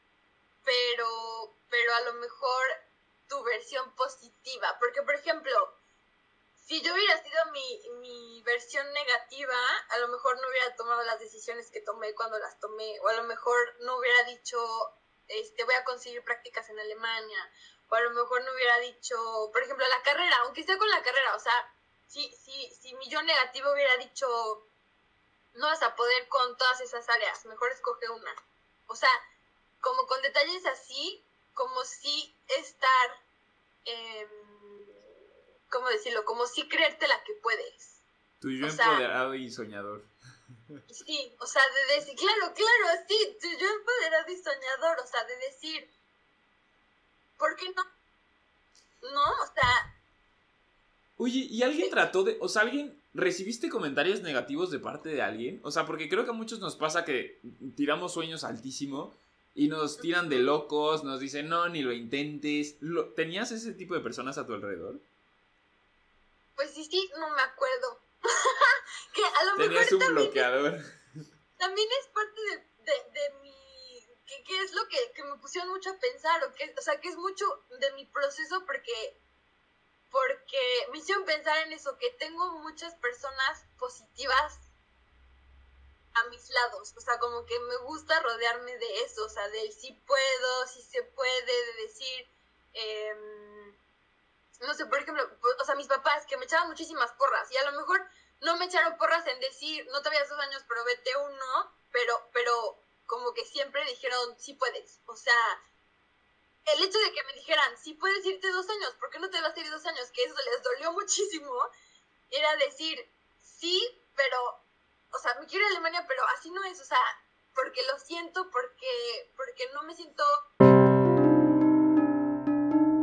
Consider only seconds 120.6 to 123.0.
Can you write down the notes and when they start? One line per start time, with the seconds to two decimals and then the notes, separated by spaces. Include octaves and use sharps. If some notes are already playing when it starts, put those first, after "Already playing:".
Already playing: C3 G3 C4
120.69 G4
120.87 G4
121.05 F4
121.17 D4
121.24 D#4
121.61 D#4
121.97 D4
122.47 D4
122.71 D#4